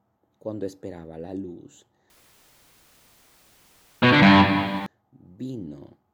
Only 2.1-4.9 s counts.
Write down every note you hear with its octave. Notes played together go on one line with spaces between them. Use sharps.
B2
D3
G2